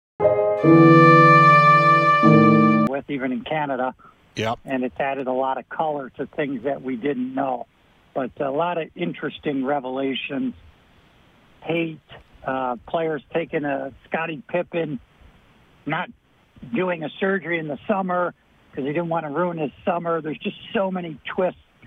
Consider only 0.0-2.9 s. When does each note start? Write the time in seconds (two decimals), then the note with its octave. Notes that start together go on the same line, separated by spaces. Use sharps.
0.20 G#4 C5 D#5
0.63 D3 E3 B3 D5
2.23 A2 D#3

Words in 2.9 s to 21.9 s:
with, even in Canada Yep. and it's added a lot of color to things that we didn't know. But a lot of interesting revelations. Hate, uh, players taking a Scottie Pippen, not doing a surgery in the summer because he didn't want to ruin his summer. There's just so many twists